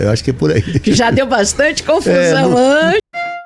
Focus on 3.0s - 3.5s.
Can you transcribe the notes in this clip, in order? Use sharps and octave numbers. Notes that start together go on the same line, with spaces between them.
F5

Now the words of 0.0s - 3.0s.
Eu acho que é por aí. Que já deu bastante confusão é, não, antes.